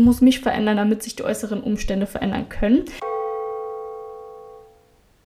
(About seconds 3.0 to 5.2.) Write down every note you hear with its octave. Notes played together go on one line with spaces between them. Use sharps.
A4 B4 F5 G5 C#6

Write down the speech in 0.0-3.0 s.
muss mich verändern, damit sich die äußeren Umstände verändern können,